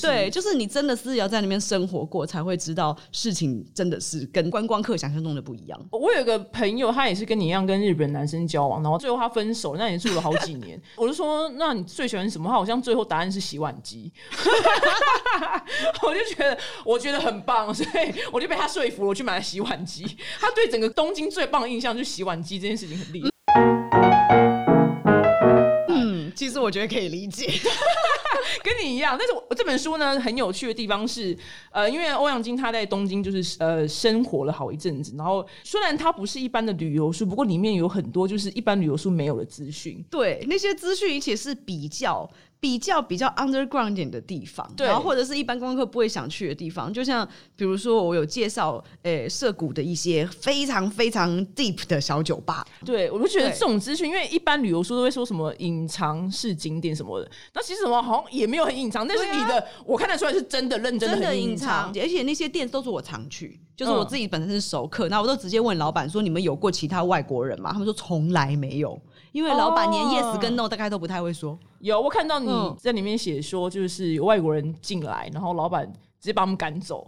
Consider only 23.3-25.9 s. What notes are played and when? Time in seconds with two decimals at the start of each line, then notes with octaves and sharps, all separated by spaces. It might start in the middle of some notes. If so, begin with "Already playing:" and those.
23.48 G#5
23.55 B2 A#3 A#5
23.92 A#2 F#3 A#3 A#5
24.03 F#5
24.12 G#5
24.29 A#2 A#3 F#5
24.67 C#3 E3 A#3
25.05 G#2 D#3 G#3
25.24 E5
25.41 B2 A#3 D#5
25.49 E5
25.57 D#5